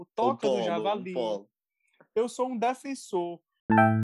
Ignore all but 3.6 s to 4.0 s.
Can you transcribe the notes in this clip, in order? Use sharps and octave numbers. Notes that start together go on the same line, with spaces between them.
A2 A5
E5 G5